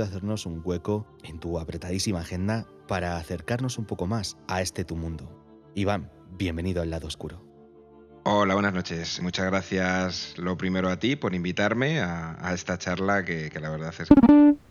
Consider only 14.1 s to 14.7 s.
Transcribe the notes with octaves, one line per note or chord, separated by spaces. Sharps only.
D4
C#4
A#3
D4